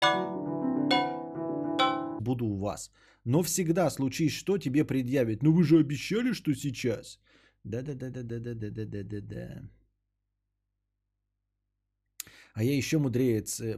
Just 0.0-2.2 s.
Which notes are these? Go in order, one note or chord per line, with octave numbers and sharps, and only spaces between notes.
E3 D5 F#5 B5 D6 F#6
F#3
F#3
D3
E3
C4
D3
E3 C5 F#5 B5
E3
D3
E3
C5 G5 C6 E6